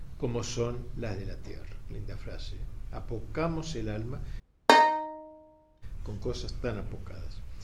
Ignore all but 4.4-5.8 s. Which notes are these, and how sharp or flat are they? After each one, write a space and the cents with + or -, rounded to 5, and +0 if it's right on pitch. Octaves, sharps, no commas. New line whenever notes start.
D#4 -5